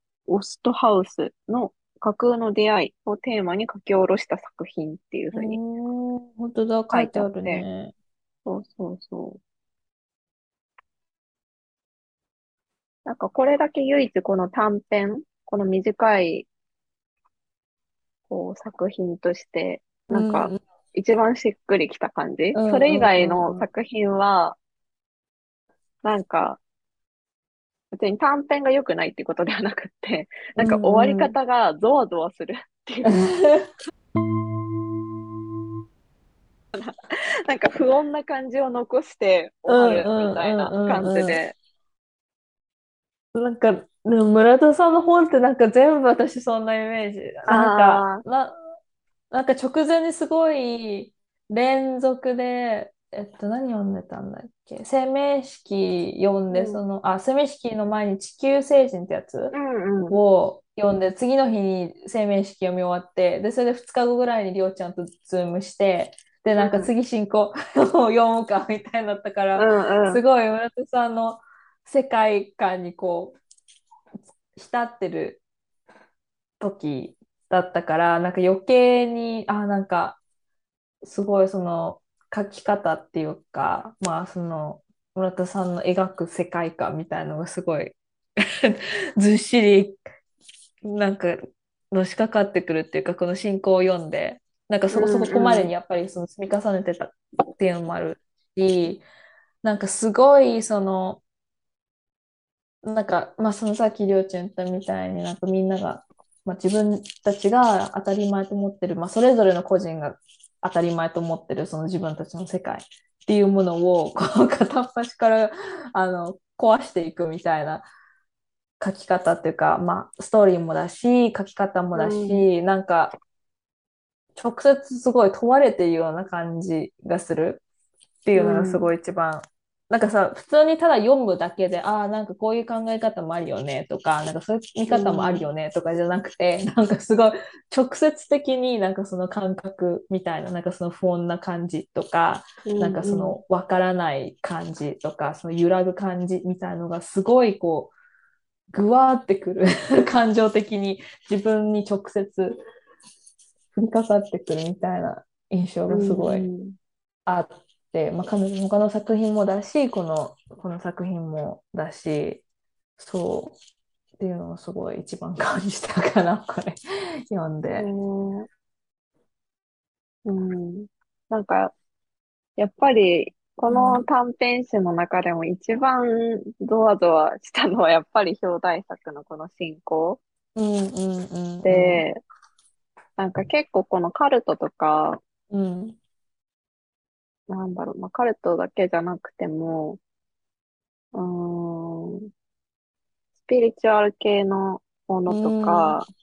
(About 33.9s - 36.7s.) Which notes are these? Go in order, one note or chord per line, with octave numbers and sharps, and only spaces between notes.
A2 E4 C6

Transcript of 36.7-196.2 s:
なんか不穏な感じを残して終わるみたいな感じで。なんか、でも村田さんの本ってなんか全部私そんなイメージ。なんか、な、なんか直前にすごい連続で、えっと、何読んでたんだっけ？生命式読んで、うんその、あ、生命式の前に地球星人ってやつうんうん。を読んで、次の日に生命式読み終わって、で、それで2日後ぐらいにりょうちゃんとズームして、で、なんか次進行を 読むかみたいになったから、うんうん。すごい村田さんの世界観にこう浸ってる時だったからなんか余計にあなんかすごいその書き方っていうかまあその村田さんの描く世界観みたいのがすごいずっしりなんかのしかかってくるっていうかこの進行を読んでなんかそこそこまでにやっぱりその積み重ねてたっていうのもあるしなんかすごいそのなんかまあそのさっきりょうちゃん言ったみたいになんかみんなが、まあ、自分たちが当たり前と思ってる、まあ、それぞれの個人が当たり前と思ってるその自分たちの世界っていうものをこう 片っ端からあの壊していくみたいな書き方っていうか、まあ、ストーリーもだし書き方もだし、なんか直接すごい問われているような感じがするっていうのがすごい一番、なんかさ普通にただ読むだけでああなんかこういう考え方もあるよねとかなんかそういう見方もあるよねとかじゃなくて、 なんかすごい直接的になんかその感覚みたいななんかその不穏な感じとか、なんかその分からない感じとか、その揺らぐ感じみたいのがすごいこう、ぐわーってくる感情的に自分に直接降りかかってくるみたいな印象がすごいあって、まあ彼女の他の作品もだし、この、この作品もだし、そうっていうのをすごい一番感じたかな、これ読んで。うん。うん。なんか、やっぱり、この短編集の中でも一番ゾワゾワしたのはやっぱり表題作のこの進行うんうんうんうん。で、なんか結構このカルトとか、うん。なんだろう、まあ、カルトだけじゃなくても、うーん、スピリチュアル系のものとか、